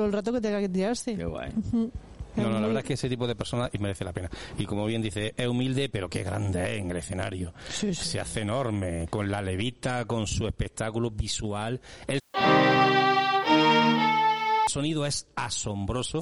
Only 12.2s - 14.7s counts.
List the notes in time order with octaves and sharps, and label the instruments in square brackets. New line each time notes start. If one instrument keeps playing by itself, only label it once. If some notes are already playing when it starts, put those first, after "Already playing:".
[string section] C3 D#3 G3 C4 G4
D#3 A#3 D#4 A#4
A4